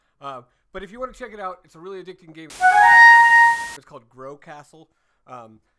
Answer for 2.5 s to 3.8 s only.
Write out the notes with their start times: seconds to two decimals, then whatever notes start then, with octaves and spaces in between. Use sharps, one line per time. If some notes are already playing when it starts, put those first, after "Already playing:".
2.62 F#5
2.72 G#5
2.82 A#5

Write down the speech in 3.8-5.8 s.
It's called Grow Castle. Um,